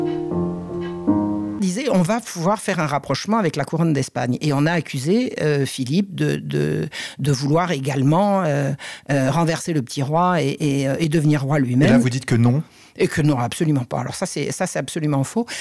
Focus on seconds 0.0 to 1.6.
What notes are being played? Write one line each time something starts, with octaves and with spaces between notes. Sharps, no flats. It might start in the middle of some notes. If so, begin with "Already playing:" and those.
Already playing: D#3 F4
F2
F3
G#2